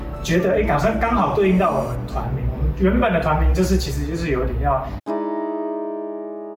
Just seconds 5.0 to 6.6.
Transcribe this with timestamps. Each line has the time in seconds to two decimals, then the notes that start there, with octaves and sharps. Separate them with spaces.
5.06 G#3 D#4 E4 D5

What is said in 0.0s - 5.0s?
觉得哎，好像刚好对应到我们团名。我们原本的团名就是其实就是有点要